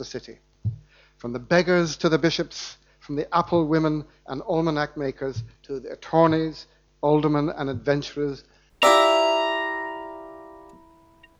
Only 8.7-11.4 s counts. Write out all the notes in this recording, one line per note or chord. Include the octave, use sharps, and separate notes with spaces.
E4 F4 G4 D5 E5 A#5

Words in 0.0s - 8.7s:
the city. From the beggars to the bishops, from the apple women and almanac makers to the attorneys, aldermen, and adventurers,